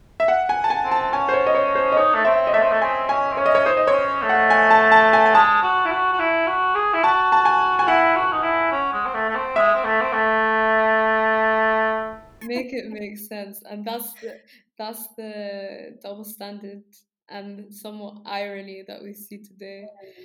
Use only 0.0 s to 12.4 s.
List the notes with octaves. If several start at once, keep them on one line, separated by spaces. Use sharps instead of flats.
E5
F#5
G#5
A5
G#5
C4
A5
C#4 G#5
C5
C#5
D#5
C#5
C5
D#5
D#4 C#5
A3
C4 E5
D#5
A3 E5
C4
A3
C4 G#5
C#4 G#5
C4
C#4 C#5
D#5
C#5
D#4 C5
D#5
C4 C#5
C#4
A3
F#5
G#5
A5
A5
G#5
G#5
G#3 A5
F#4
E4
F#4
F#4
E4
F#4
G#4
E4
F#4 A5
A5
G#5
G#5
E4 F#5
F#4
D#4
E4
C#4
G#3
C4
A3
A3
C4
G#3 E5
C4
A3
C4
A3